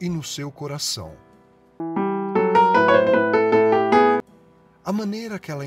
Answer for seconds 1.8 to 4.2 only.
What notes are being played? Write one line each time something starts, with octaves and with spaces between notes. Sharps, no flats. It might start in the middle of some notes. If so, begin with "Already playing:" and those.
Already playing: E3
G3
F#3 A4
A#4
A2 B4
C#5
C5
C5
A2 B4
A4
A2 A4
G4
B3 G#4